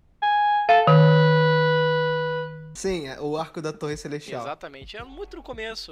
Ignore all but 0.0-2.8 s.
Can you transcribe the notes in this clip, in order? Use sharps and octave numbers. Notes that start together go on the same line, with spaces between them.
G#5
A4 F5
D#3 B4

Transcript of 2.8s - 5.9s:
Sim, é o arco da torre celestial. Exatamente. É muito no começo.